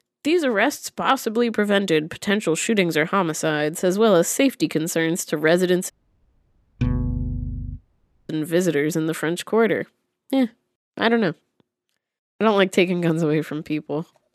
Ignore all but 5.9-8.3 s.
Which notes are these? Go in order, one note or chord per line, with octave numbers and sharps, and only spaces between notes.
F#1 D2 B2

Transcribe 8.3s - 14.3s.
and visitors in the French Quarter. Yeah, I don't know. I don't like taking guns away from people,